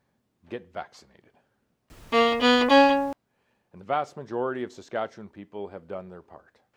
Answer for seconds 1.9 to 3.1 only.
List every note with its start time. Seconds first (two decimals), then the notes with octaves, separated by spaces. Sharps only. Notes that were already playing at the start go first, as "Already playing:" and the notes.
2.12 A#3
2.41 B3
2.70 C#4